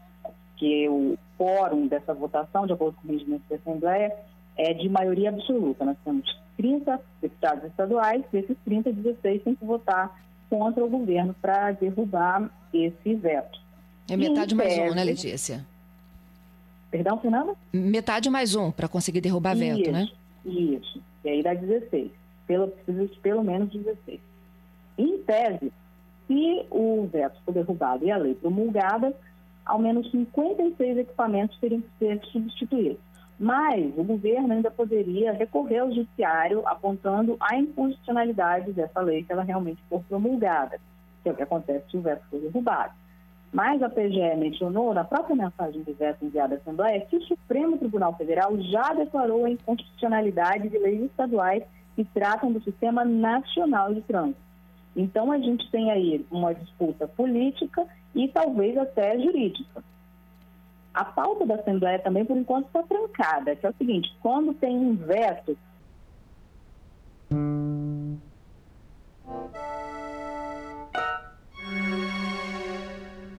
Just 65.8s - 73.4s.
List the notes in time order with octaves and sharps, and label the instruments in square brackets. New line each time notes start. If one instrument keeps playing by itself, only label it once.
[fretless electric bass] D3
[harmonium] A#2 E3 C4
[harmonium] D4 A4 [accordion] E5
[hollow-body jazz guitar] A#4 F#5 [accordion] D#5 [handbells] E6 F#6
[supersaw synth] G3 F#4 C#5 [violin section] C#6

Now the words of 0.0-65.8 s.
Porque o quórum dessa votação, de acordo com o regimento da Assembleia, é de maioria absoluta. Nós temos 30 deputados estaduais, desses 30, 16 têm que votar contra o governo para derrubar esse veto. É metade mais um, né, Letícia? Perdão, Fernanda? Metade mais um para conseguir derrubar isso, veto, né? Isso. E aí dá 16. Pelo, precisa de pelo menos 16. Em tese, se o veto for derrubado e a lei promulgada, ao menos 56 equipamentos teriam que ser substituídos. Mas o governo ainda poderia recorrer ao judiciário apontando a inconstitucionalidade dessa lei se ela realmente for promulgada, que é o que acontece se o veto for derrubado. Mas a PGE mencionou na própria mensagem de veto enviada à Assembleia que o Supremo Tribunal Federal já declarou a inconstitucionalidade de leis estaduais que tratam do sistema nacional de trânsito. Então a gente tem aí uma disputa política e talvez até jurídica. A pauta da Assembleia também, por enquanto, está trancada, que é o seguinte, quando tem um veto,